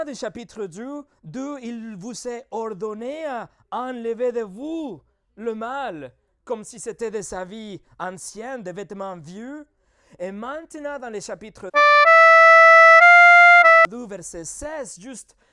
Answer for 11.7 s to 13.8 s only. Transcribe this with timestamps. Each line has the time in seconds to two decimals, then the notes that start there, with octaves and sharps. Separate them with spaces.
11.75 D5
12.05 E5
13.00 F5
13.64 E5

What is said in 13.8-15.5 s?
2, verset 16, juste